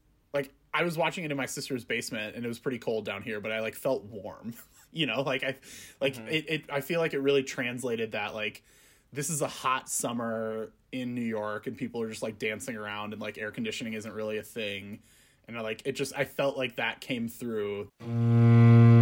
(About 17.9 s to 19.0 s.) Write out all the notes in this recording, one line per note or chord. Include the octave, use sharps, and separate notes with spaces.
A#2